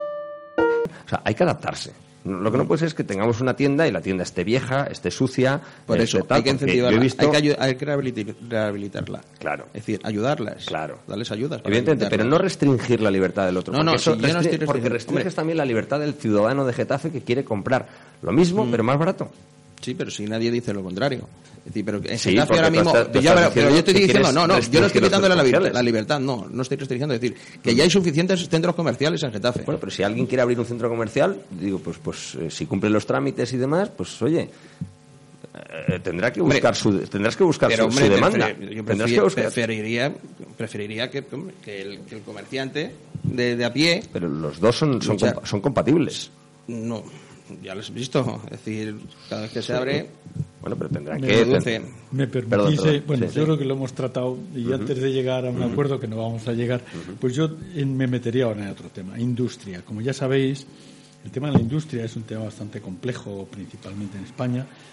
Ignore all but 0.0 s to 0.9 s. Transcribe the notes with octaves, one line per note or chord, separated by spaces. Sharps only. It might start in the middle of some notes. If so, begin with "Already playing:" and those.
Already playing: D5
A#4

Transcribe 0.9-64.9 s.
O sea, hay que adaptarse. Lo que no puede ser es que tengamos una tienda y la tienda esté vieja, esté sucia. por esté eso tal, hay que incentivarla, visto- hay que, hay que rehabilitar- rehabilitarla. Claro. Es decir, ayudarlas. Claro. Darles ayudas. Evidentemente, pero no restringir la libertad del otro. No, no, si yo no estoy porque restringes Hombre. también la libertad del ciudadano de Getafe que quiere comprar lo mismo, pero más barato. Sí, pero si nadie dice lo contrario. Es decir, pero en Sí, ahora mismo. estás- tú ya, estás pero, yo estoy diciendo, no, no, yo no estoy quitando la, la libertad, no, no estoy restringiendo. Es decir, que ya hay suficientes centros comerciales en Getafe. Bueno, pero si alguien quiere abrir un centro comercial, digo, pues, pues eh, si cumple los trámites y demás, pues oye, eh, tendrá que Hombre, buscar su, tendrás que buscar pero, su, hombre, su demanda. yo que buscar- preferiría, preferiría que, que, el, que el comerciante de, de a pie, pero los dos son, son, compa- son compatibles. no, ya lo has visto. Es decir, cada vez que se abre, Bueno, pero tendrán Me que. reduce. Me Perdón, permitís, perdón. eh, bueno, Sí, yo sí. creo que lo hemos tratado y antes de llegar a un acuerdo que no vamos a llegar, pues yo me metería ahora en otro tema, industria. Como ya sabéis, el tema de la industria es un tema bastante complejo, principalmente en España